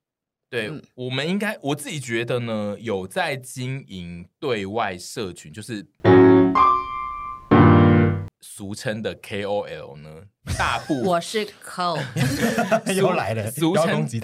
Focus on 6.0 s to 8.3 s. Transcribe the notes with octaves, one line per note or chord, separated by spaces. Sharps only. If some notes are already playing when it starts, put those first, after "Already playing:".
A2 F#3 C#4
C6 D6
G2 A#2 D#3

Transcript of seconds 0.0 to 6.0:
对，嗯、我们应该，我自己觉得呢，有在经营对外社群，就是。